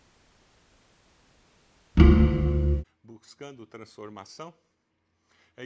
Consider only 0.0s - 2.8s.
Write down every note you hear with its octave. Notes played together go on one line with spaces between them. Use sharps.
D2 F4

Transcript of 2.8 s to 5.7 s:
buscando transformação? É